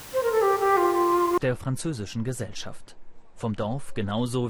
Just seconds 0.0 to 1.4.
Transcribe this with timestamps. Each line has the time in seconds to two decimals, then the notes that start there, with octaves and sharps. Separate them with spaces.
0.13 C5
0.23 A#4
0.32 A4
0.41 G4
0.59 G4
0.76 F4